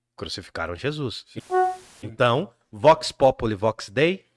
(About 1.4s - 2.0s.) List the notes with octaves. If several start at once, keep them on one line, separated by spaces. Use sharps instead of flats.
F#4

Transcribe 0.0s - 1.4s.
Crucificaram Jesus. Sim.